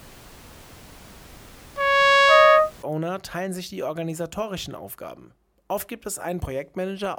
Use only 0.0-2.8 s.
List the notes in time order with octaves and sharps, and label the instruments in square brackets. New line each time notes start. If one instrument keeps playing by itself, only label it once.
[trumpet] C#5
[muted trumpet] D#5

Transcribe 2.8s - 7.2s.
Owner teilen sich die organisatorischen Aufgaben. Oft gibt es einen Projektmanager